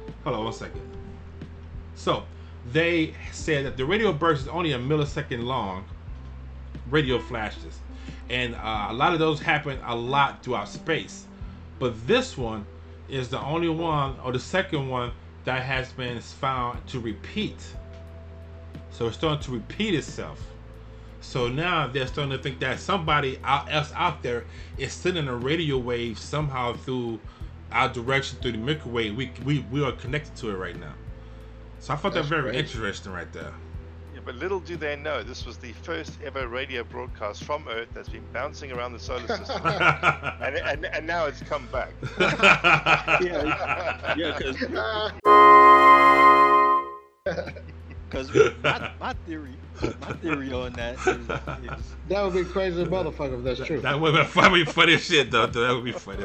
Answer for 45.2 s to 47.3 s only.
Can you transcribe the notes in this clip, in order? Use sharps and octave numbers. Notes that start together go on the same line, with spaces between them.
C#2 G#4 D#5 C6